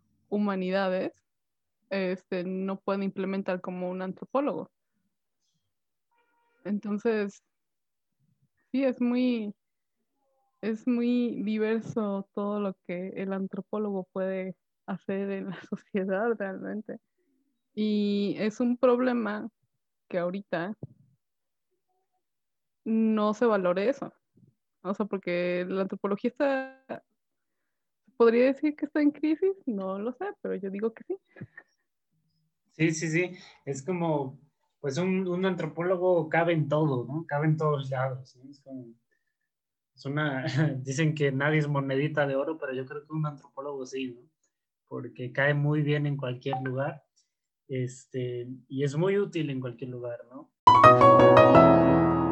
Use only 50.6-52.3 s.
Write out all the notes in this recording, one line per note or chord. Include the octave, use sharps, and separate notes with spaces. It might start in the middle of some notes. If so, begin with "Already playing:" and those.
B5
C#6
B2 D#5 D#6
C#5 C#6
B2 C#5 C#6
D#5 D#6
E2 E5 E6
E2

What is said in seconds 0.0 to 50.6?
humanidades, este, no puede implementar como un antropólogo. Entonces, sí, es muy, es muy diverso todo lo que el antropólogo puede hacer en la sociedad realmente. Y es un problema que ahorita no se valore eso. O sea, porque la antropología está, ¿podría decir que está en crisis? No lo sé, pero yo digo que sí. Sí, sí, sí. Es como, pues un, antropólogo cabe en todo, ¿no? Cabe en todos lados. Es una, dicen que nadie es monedita de oro, pero yo creo que un antropólogo sí, ¿no? Porque cae muy bien en cualquier lugar este, y es muy útil en cualquier lugar, ¿no?